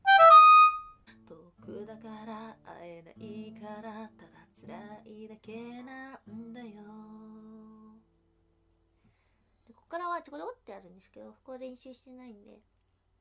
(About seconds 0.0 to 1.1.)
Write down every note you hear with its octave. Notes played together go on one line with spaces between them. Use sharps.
G5
E5
D#6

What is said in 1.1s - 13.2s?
遠くだから会えないから。ただ辛いだけなんだよ。からはちょこちょこってあるんですけどここ練習してないんで。